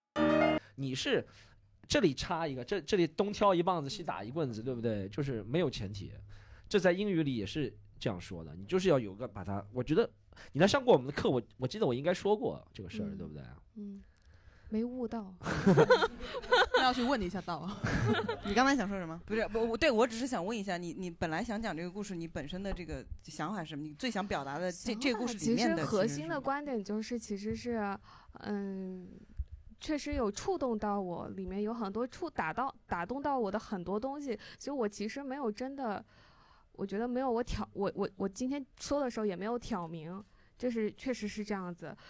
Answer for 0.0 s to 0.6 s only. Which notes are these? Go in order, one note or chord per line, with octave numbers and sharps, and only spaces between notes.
D#2 D#3 G3 D5
D#5
F5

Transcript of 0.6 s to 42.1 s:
你是这里插一个，这这里东挑一棒子西打一棍子，对不对？就是没有前提。这在英语里也是这样说的。你就是要有个把它，我觉得。你来上过我们的课，我我记得我应该说过这个事儿，对不对嗯，没悟到，那要去问你一下道。你刚才想说什么？不是，我我对我只是想问一下你，你本来想讲这个故事，你本身的这个想法是什么？你最想表达的这这个故事里面的核心的观点就是，其实是，嗯，确实有触动到我，里面有很多触打到打动到我的很多东西，所以我其实没有真的。我觉得没有我挑我我我今天说的时候也没有挑明就是确实是这样子。